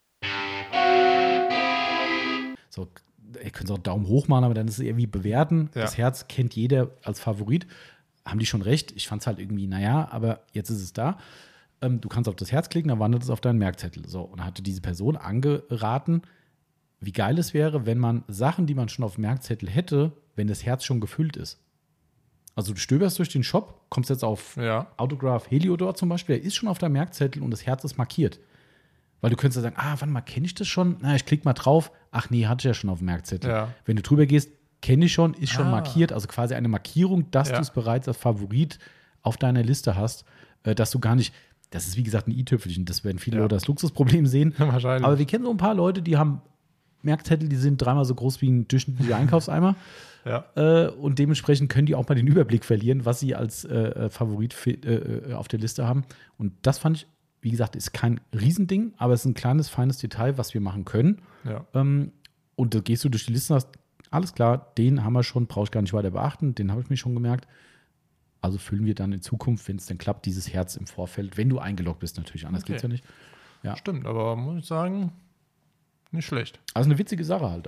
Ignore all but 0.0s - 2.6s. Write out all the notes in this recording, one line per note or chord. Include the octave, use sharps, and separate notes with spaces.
G2
F#3 C4 F#4 F5 F#5
C4 E4 G4 G#4
B6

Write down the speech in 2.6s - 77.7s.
So, ihr könnt auch Daumen hoch machen, aber dann ist es eher wie bewerten. Ja. Das Herz kennt jeder als Favorit. Haben die schon recht? Ich fand es halt irgendwie, naja, aber jetzt ist es da. Ähm, du kannst auf das Herz klicken, dann wandert es auf deinen Merkzettel. So, und hatte diese Person angeraten, wie geil es wäre, wenn man Sachen, die man schon auf dem Merkzettel hätte, wenn das Herz schon gefüllt ist. Also du stöberst durch den Shop, kommst jetzt auf Ja. Autograph Heliodor zum Beispiel, der ist schon auf deinem Merkzettel und das Herz ist markiert. Weil du könntest ja sagen, ah, warte mal, kenne ich das schon? Na, ich klicke mal drauf. Ach nee, hatte ich ja schon auf dem Merkzettel. Ja. Wenn du drüber gehst, kenne ich schon, ist schon Ah. markiert. Also quasi eine Markierung, dass Ja. du es bereits als Favorit auf deiner Liste hast, äh, dass du gar nicht, das ist wie gesagt ein i-Tüpfelchen, das werden viele Ja. Leute als Luxusproblem sehen. Wahrscheinlich. Aber wir kennen so ein paar Leute, die haben Merkzettel, die sind dreimal so groß wie ein durchschnittlicher Einkaufseimer. ja. Äh, und dementsprechend können die auch mal den Überblick verlieren, was sie als äh, äh, Favorit äh, äh, auf der Liste haben. Und das fand ich, wie gesagt, ist kein Riesending, aber es ist ein kleines, feines Detail, was wir machen können. ja. Ähm, und da gehst du durch die Liste und hast, alles klar, den haben wir schon, brauche ich gar nicht weiter beachten, den habe ich mir schon gemerkt. Also füllen wir dann in Zukunft, wenn es denn klappt, dieses Herz im Vorfeld, wenn du eingeloggt bist, natürlich, anders Okay. geht's ja nicht. Ja. Stimmt, aber muss ich sagen, nicht schlecht. Also eine witzige Sache halt.